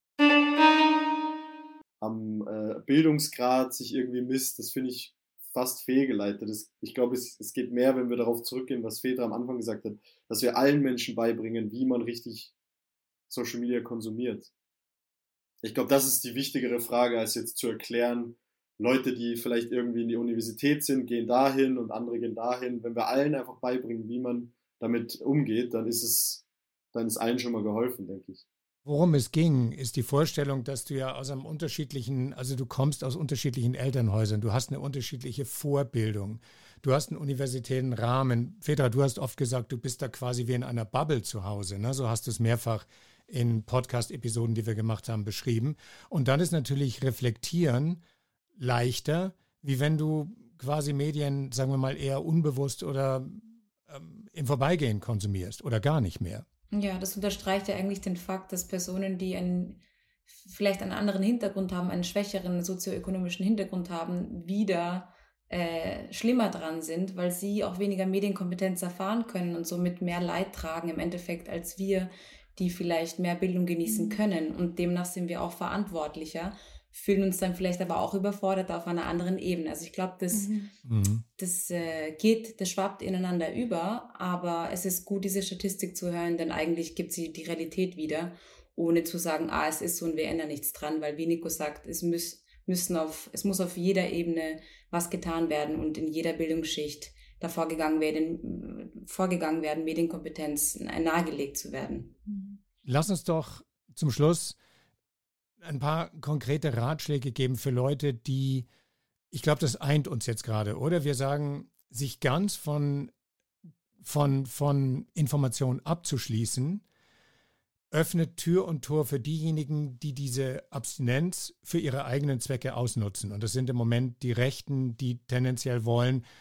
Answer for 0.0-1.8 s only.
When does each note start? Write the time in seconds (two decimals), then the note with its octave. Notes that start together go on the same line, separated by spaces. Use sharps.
0.19 D4
0.57 D#4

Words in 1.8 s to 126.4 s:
am äh, Bildungsgrad sich irgendwie misst, das finde ich fast fehlgeleitet. Das, ich glaube, es, es geht mehr, wenn wir darauf zurückgehen, was Fedra am Anfang gesagt hat, dass wir allen Menschen beibringen, wie man richtig Social Media konsumiert. Ich glaube, das ist die wichtigere Frage, als jetzt zu erklären, Leute, die vielleicht irgendwie in die Universität sind, gehen dahin und andere gehen dahin. Wenn wir allen einfach beibringen, wie man damit umgeht, dann ist es, dann ist allen schon mal geholfen, denke ich. Worum es ging, ist die Vorstellung, dass du ja aus einem unterschiedlichen, also du kommst aus unterschiedlichen Elternhäusern, du hast eine unterschiedliche Vorbildung, du hast einen universitären Rahmen. Petra, du hast oft gesagt, du bist da quasi wie in einer Bubble zu Hause, ne? so hast du es mehrfach in Podcast-Episoden, die wir gemacht haben, beschrieben. Und dann ist natürlich Reflektieren leichter, wie wenn du quasi Medien, sagen wir mal, eher unbewusst oder ähm, im Vorbeigehen konsumierst oder gar nicht mehr. Ja, das unterstreicht ja eigentlich den Fakt, dass Personen, die einen vielleicht einen anderen Hintergrund haben, einen schwächeren sozioökonomischen Hintergrund haben, wieder äh, schlimmer dran sind, weil sie auch weniger Medienkompetenz erfahren können und somit mehr Leid tragen im Endeffekt als wir, die vielleicht mehr Bildung genießen mhm. können. Und demnach sind wir auch verantwortlicher fühlen uns dann vielleicht aber auch überfordert auf einer anderen Ebene. Also ich glaube, das, mhm. mhm. das äh, geht, das schwappt ineinander über, aber es ist gut, diese Statistik zu hören, denn eigentlich gibt sie die Realität wieder, ohne zu sagen, ah, es ist so und wir ändern nichts dran, weil wie Nico sagt, es muss, müssen auf, es muss auf jeder Ebene was getan werden und in jeder Bildungsschicht davor gegangen werden, vorgegangen werden, Medienkompetenz nahegelegt zu werden. Lass uns doch zum Schluss ein paar konkrete Ratschläge geben für Leute, die, ich glaube, das eint uns jetzt gerade, oder? Wir sagen, sich ganz von, von, von Informationen abzuschließen, öffnet Tür und Tor für diejenigen, die diese Abstinenz für ihre eigenen Zwecke ausnutzen. Und das sind im Moment die Rechten, die tendenziell wollen,